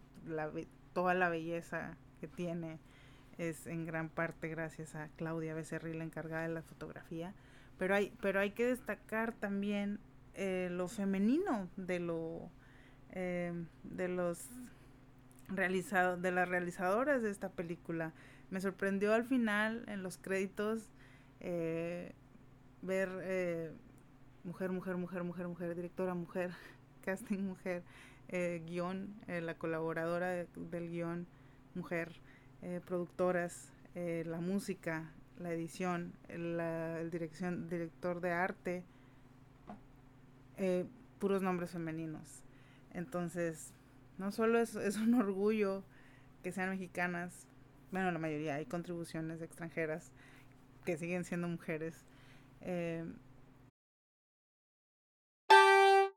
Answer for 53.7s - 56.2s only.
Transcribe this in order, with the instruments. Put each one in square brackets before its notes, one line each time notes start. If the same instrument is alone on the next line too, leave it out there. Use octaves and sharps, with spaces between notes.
[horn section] G4 [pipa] A5